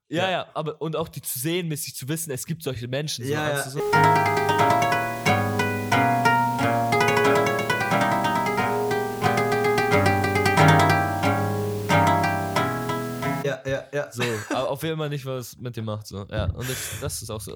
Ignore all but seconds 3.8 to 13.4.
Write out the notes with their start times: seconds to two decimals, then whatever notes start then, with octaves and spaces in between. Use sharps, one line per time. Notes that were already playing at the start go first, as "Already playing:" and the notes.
Already playing: G#4
3.93 G#2 D#3 A#3 C#4 A#4
4.03 E4
4.15 G4
4.26 G#4
4.37 G4
4.49 D#4
4.58 A#2 A#3 C#4 E4
4.70 E4
4.82 C#5
4.92 B4
5.26 G#2 G3 B3 C#5
5.59 B4
5.92 B2 A#3 C#4 B4
6.25 A#4
6.59 A#2 A#3 C#4
6.92 G#4
7.00 B4
7.08 C#5
7.17 B4
7.24 A#2 G3 C#4 E4
7.35 E4
7.46 C#5
7.59 C#5
7.70 B4
7.80 G4
7.90 B2 G3 A#3 C#4 E4
8.01 D#4
8.11 E4
8.24 D#4
8.35 E4
8.46 G#4
8.57 A#2 G#3 B3 A#4
8.91 G4
9.22 A#2 G#3 B3 G4
9.37 G#4
9.52 G4
9.64 G#4
9.78 G4
9.91 G2 G3 C#4 G#4
10.06 G4
10.24 G4
10.35 G#4
10.45 G4
10.57 G2 D#3 G3 A#3 C#4 E4
10.68 D#4
10.79 E4
10.89 G4
11.23 G#2 G3 C#4
11.89 G2 E3 G3 A#3 C#4 D#4
12.07 E4
12.24 G4
12.56 B2 G#3 C#4 E4
12.89 E4
13.22 C#3 E3 E4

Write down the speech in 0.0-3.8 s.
Ja, Ja. ja, aber und auch die zu sehen, mäßig zu wissen, es gibt solche Menschen. So, Ja, ja, so?